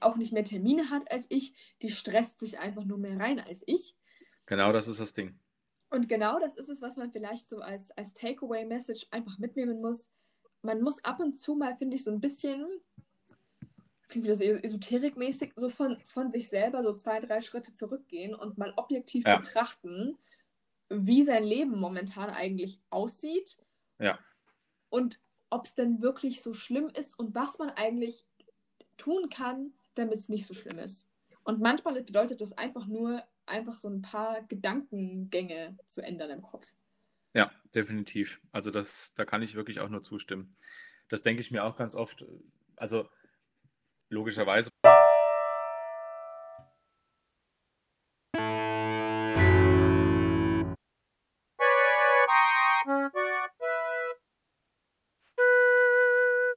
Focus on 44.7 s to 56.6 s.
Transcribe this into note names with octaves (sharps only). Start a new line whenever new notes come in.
D5 E5 F#5 A#5 D6
E4 A4
A1 F#2 B6
B4 C#5 D5 G#5 B5 C#6
G5 A#5 C6 C#6 D#6
C#4
F#4 D5 C#6
B4 E5
B4